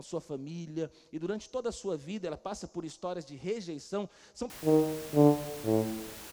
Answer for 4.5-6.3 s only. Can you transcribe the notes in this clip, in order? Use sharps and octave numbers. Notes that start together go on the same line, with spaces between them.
D#3
D3
A2